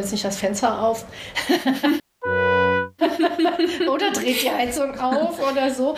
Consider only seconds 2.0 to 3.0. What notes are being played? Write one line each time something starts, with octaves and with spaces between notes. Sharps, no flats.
F#2 B4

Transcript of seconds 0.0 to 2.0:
jetzt nicht das Fenster auf